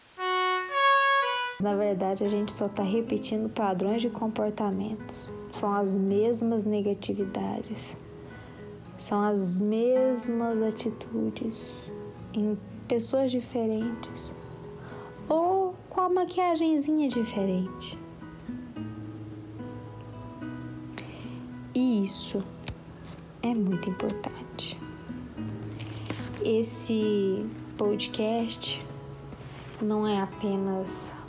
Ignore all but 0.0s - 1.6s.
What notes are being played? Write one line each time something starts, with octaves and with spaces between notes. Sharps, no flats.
F#4
C#5
B4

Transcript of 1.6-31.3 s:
na verdade a gente só está repetindo padrões de comportamentos. São as mesmas negatividades, são as mesmas atitudes em pessoas diferentes ou com a maquiagemzinha diferente. Isso é muito importante. Esse podcast não é apenas